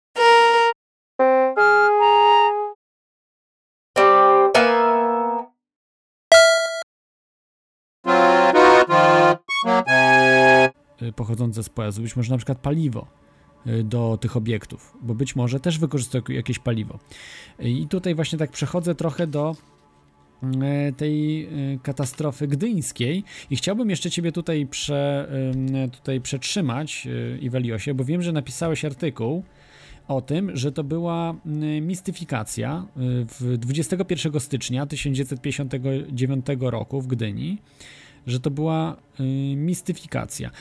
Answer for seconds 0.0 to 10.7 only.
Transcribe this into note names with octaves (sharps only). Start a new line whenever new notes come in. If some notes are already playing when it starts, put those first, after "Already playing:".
A#4
C4
G#4 F6
A#5
G3 C4
A#3 B3 E5 G#5
E5 F6
F#3 C4 F4
B3 D#4 F4 F#4
D#3 F3 F4
C#6
F#3 A#3
C3 G#5